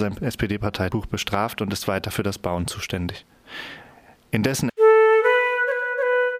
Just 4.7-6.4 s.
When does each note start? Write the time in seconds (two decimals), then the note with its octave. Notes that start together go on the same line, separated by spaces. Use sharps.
4.78 A4
5.23 B4
5.67 C#5
5.72 B4
5.97 C#5
6.02 B4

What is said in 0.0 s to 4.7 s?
sein SPD-Parteibuch bestraft und ist weiter für das Bauen zuständig. Indessen